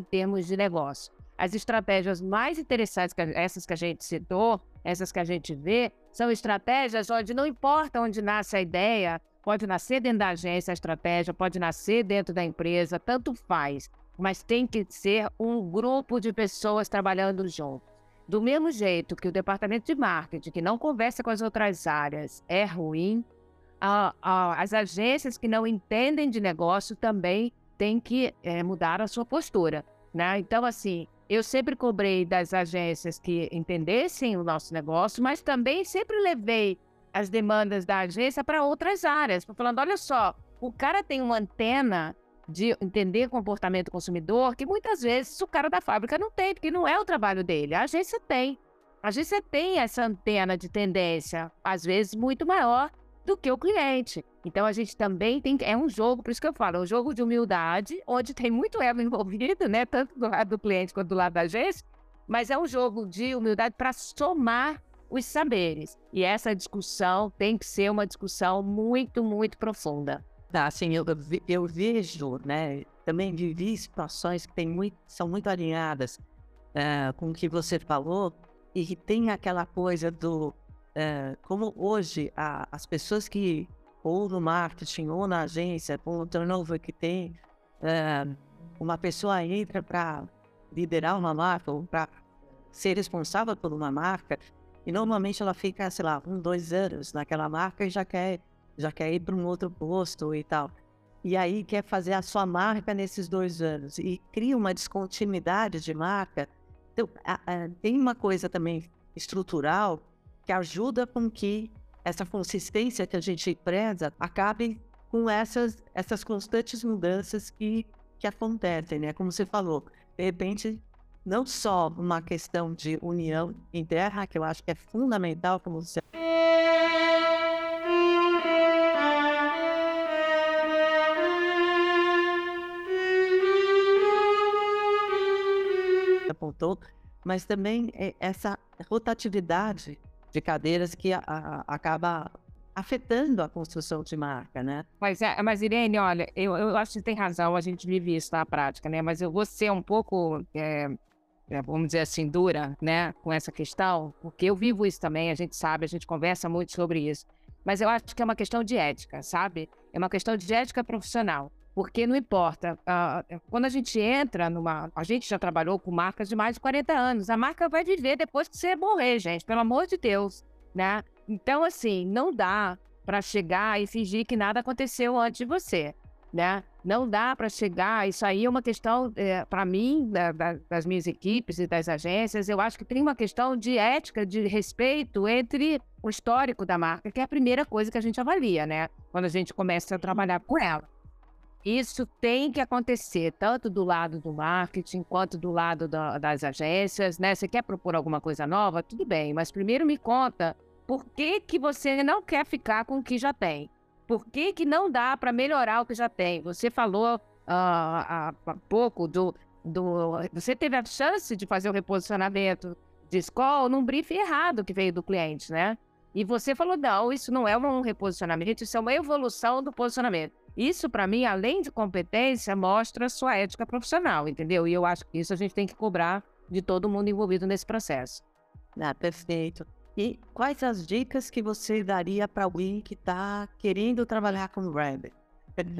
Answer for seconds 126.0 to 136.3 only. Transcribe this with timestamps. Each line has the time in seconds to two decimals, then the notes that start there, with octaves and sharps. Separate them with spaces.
126.18 E4
127.85 F4
128.41 E4
128.97 D4
129.53 E4
130.08 D#4
130.65 D#4
131.20 F4
132.88 F#4
133.43 G4
133.99 G#4
134.55 G#4
135.10 G4
135.67 F#4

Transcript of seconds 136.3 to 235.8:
apontou, mas também é essa rotatividade de cadeiras que a, a, acaba afetando a construção de marca, né? Mas, é, mas Irene, olha, eu, eu acho que tem razão, a gente vive isso na prática, né? Mas eu vou ser um pouco, é, é, vamos dizer assim, dura, né, com essa questão, porque eu vivo isso também, a gente sabe, a gente conversa muito sobre isso. Mas eu acho que é uma questão de ética, sabe? É uma questão de ética profissional. Porque não importa, uh, quando a gente entra numa. A gente já trabalhou com marcas de mais de 40 anos. A marca vai viver depois que você morrer, gente, pelo amor de Deus. Né? Então, assim, não dá para chegar e fingir que nada aconteceu antes de você, né? Não dá para chegar. Isso aí é uma questão, é, para mim, da, da, das minhas equipes e das agências. Eu acho que tem uma questão de ética, de respeito entre o histórico da marca, que é a primeira coisa que a gente avalia, né? Quando a gente começa a trabalhar com ela. Isso tem que acontecer, tanto do lado do marketing quanto do lado da, das agências, né? Você quer propor alguma coisa nova? Tudo bem, mas primeiro me conta por que, que você não quer ficar com o que já tem? Por que, que não dá para melhorar o que já tem? Você falou uh, há pouco do do. Você teve a chance de fazer o reposicionamento de escola num briefing errado que veio do cliente, né? E você falou: não, isso não é um reposicionamento, isso é uma evolução do posicionamento. Isso, para mim, além de competência, mostra sua ética profissional, entendeu? E eu acho que isso a gente tem que cobrar de todo mundo envolvido nesse processo. Ah, perfeito. E quais as dicas que você daria para alguém que está querendo trabalhar com branding?